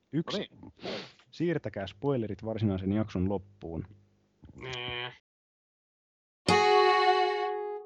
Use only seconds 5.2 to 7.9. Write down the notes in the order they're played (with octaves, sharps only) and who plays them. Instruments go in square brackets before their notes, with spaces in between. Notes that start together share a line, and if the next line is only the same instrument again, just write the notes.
[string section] F#4 [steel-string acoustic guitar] G#4